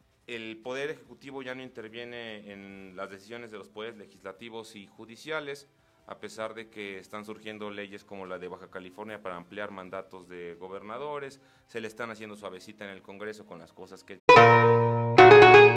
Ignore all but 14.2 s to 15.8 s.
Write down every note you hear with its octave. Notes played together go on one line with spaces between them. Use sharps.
B4
A#2 A#4
A#2 F#4
G#4
F#4
G#4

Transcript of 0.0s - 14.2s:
el Poder Ejecutivo ya no interviene en las decisiones de los poderes legislativos y judiciales, a pesar de que están surgiendo leyes como la de Baja California para ampliar mandatos de gobernadores, se le están haciendo suavecita en el Congreso con las cosas que él